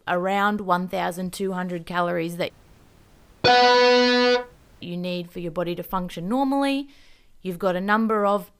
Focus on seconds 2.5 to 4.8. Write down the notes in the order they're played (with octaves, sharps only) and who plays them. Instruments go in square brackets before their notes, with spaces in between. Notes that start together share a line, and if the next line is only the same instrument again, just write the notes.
[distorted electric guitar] B4 F#5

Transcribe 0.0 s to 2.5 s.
around 1,200 calories that